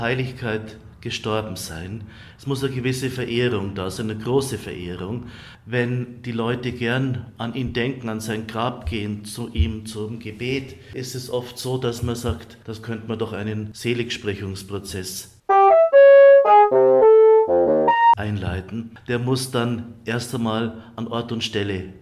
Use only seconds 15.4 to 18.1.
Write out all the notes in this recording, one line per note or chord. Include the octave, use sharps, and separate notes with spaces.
G4
E5
C#5
G#4
C3
A4
F2
D#2
A#5